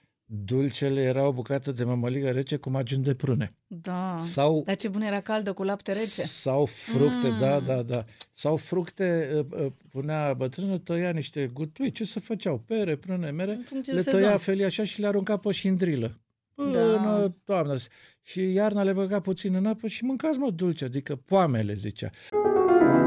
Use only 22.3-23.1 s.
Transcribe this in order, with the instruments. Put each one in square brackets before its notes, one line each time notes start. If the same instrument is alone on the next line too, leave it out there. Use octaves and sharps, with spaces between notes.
[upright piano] G#4
G4
F#4
F4
[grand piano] C#3 E3 G3 B3 D#4 [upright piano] E4